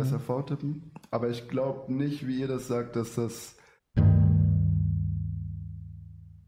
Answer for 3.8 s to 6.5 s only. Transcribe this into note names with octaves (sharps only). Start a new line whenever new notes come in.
D2 G2 D#3 A3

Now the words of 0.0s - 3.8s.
SRV tippen. Aber ich glaube nicht, wie ihr das sagt, dass das